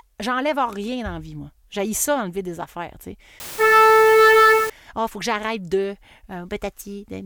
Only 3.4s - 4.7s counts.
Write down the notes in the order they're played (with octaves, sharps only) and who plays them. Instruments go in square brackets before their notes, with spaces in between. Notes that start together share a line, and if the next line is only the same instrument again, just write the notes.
[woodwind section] A4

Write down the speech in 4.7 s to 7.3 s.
Ah, faut que j'arrête de... Euh, patati...